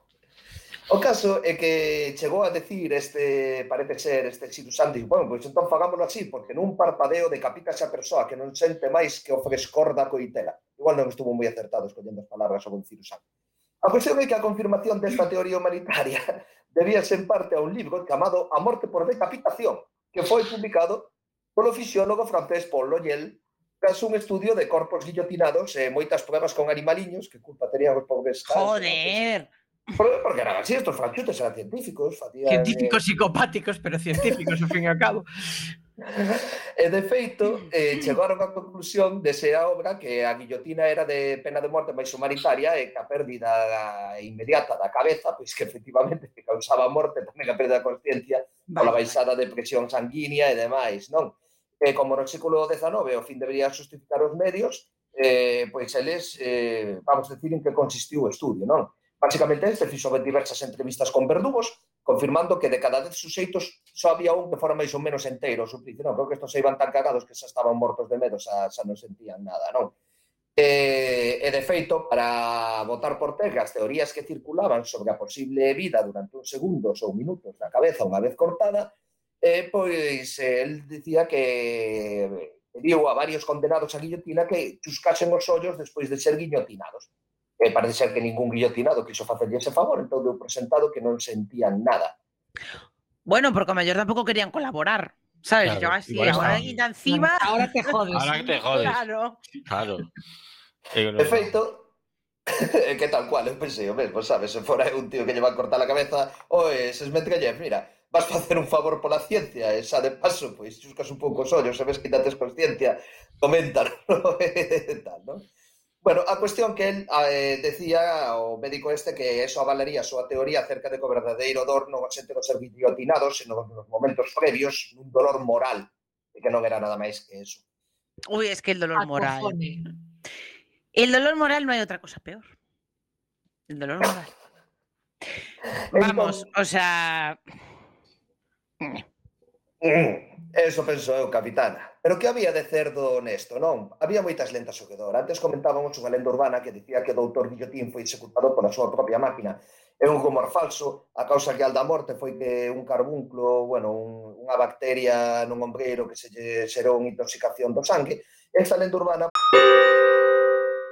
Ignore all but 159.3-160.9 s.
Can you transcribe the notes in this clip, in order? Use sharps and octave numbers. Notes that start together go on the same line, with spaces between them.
D#6
G4 B4 C5 D#6 A#6